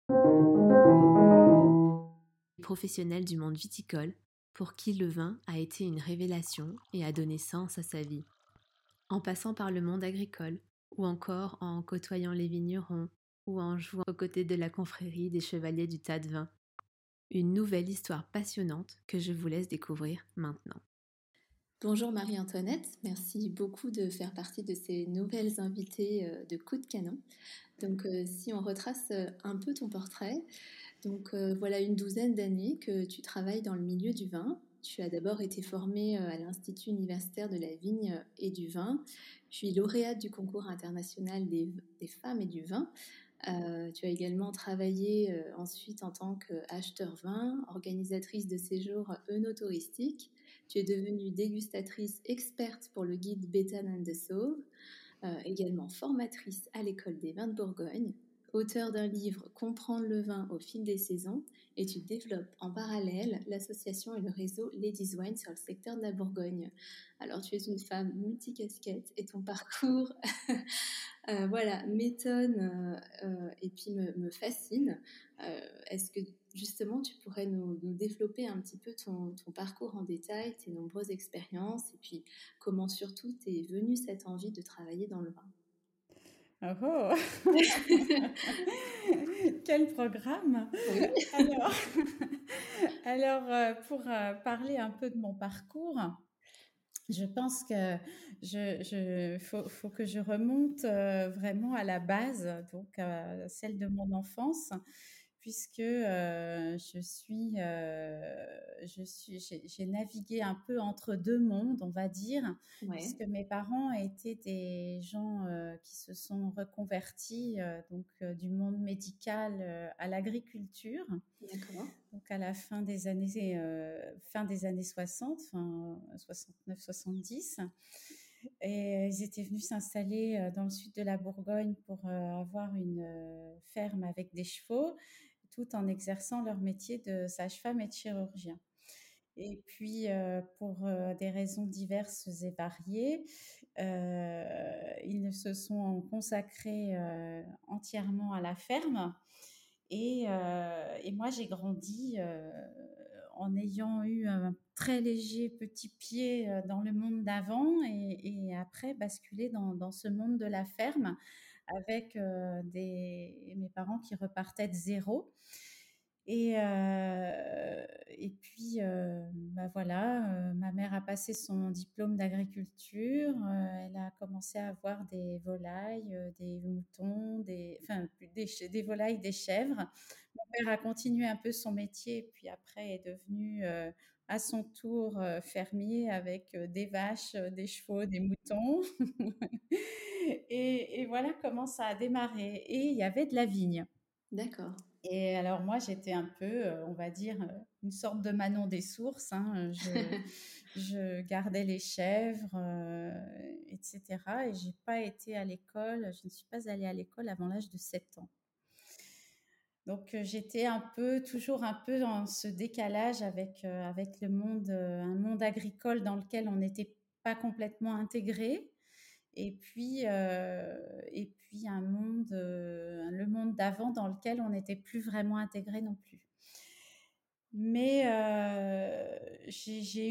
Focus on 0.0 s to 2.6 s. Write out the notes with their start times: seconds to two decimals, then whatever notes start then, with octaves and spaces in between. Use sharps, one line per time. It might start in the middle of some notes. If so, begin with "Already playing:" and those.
0.09 C4
0.24 D#3
0.39 D#3
0.55 G#3
0.70 C4
0.85 E3
1.00 E3
1.15 G#3
1.31 D#4
1.46 E3
1.60 E3